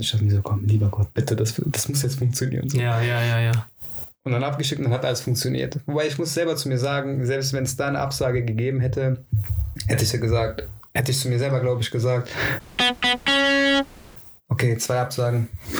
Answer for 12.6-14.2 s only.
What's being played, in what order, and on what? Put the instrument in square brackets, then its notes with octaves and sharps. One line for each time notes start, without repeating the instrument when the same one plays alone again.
[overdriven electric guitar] B3
B3
C#4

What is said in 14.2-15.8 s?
okay, zwei Absagen,